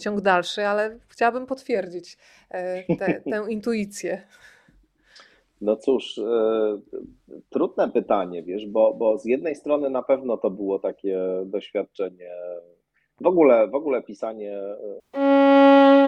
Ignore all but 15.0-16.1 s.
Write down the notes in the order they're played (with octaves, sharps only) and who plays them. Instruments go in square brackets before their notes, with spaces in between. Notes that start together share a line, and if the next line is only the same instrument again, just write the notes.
[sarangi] C#4